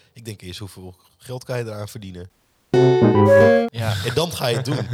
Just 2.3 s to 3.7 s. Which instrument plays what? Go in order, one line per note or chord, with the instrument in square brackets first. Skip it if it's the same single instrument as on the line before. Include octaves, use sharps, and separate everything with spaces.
[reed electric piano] C3 [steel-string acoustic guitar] F#4 A4
[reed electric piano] A#2 G#3 D#4
G#2 G4 B5
[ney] C#5
[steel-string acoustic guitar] A#3